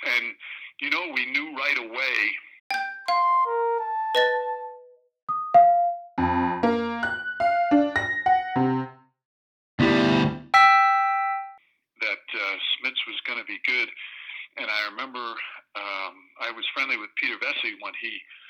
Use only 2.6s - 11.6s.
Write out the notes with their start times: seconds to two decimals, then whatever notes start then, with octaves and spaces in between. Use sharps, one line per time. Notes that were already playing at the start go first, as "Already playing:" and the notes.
2.71 G5 G6
3.08 F5 C6
3.46 A#4
3.80 A5
4.15 B4 D#5 A6
5.29 D#6
5.54 F5
6.18 F2
6.63 A#3
7.03 F#6
7.40 F5
7.71 D4
7.96 A#6
8.26 F#5
8.56 C3
9.80 D2 G3 B3 E4 G4
10.54 G5 E6 B6